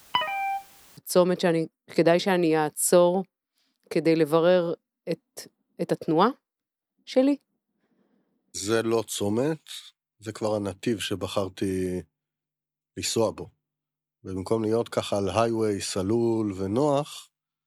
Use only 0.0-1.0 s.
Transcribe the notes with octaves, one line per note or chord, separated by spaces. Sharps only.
B5
D#5
G5